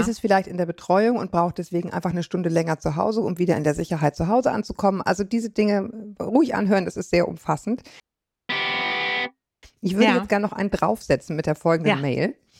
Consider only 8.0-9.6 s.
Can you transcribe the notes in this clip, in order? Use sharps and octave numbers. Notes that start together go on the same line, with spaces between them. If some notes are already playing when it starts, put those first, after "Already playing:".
B3 G4